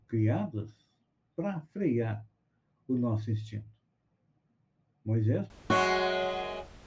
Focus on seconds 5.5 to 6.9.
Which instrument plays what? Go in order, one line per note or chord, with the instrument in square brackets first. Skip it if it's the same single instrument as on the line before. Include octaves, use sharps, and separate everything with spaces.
[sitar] F#2 F#3 G#3 [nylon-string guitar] F#4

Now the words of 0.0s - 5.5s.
criadas para frear o nosso instinto. Moisés